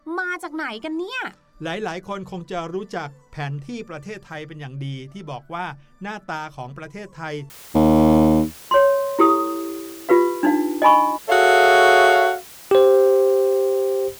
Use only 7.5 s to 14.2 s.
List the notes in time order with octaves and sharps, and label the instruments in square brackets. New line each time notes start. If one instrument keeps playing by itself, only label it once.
[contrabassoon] D#2
[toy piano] C#5 C6
E4 G4 A4 D#6
F4 G4 B4 F5
D4 D#4 F5
D#5 G#5 B5 C#6
[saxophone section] F#4 G#4 A4 C#5 E5 F5
[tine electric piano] G4 C5